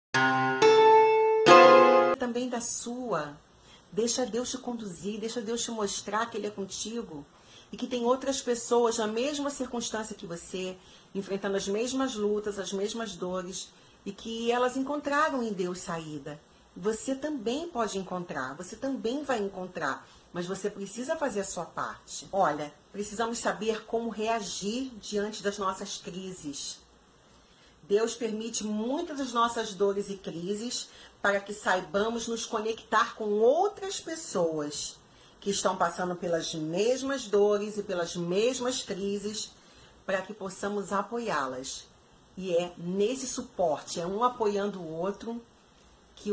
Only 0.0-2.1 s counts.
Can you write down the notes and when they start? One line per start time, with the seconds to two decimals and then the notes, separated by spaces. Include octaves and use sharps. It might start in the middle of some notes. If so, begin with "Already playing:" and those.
0.14 C3
0.62 A4
1.46 B3 F4 G#4 C5